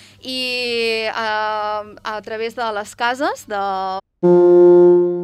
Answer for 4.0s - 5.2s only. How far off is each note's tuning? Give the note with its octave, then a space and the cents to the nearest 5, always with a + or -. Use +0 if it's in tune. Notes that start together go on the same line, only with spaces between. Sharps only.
F3 +15